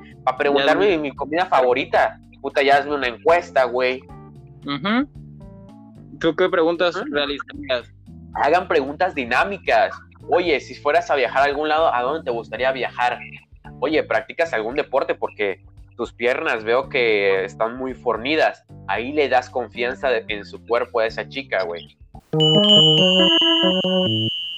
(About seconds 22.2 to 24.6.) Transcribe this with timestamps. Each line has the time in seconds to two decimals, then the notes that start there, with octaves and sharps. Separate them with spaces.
22.33 D#3
22.40 F#7
22.55 G#3
22.64 G7
22.69 F#7
22.76 D#3
22.98 F#3 F7
23.19 E4
23.41 E4
23.63 F#3
23.84 F#3
24.06 A2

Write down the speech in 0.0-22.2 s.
Para preguntarme mi, mi, comida favorita, puta, ya hazme una encuesta, güey. Uh -huh. ¿Tú qué preguntas uh -huh. realizarías? Hagan preguntas dinámicas. Oye, si fueras a viajar a algún lado, ¿a dónde te gustaría viajar? Oye, ¿practicas algún deporte? Porque tus piernas veo que están muy fornidas. Ahí le das confianza de, en su cuerpo a esa chica, güey.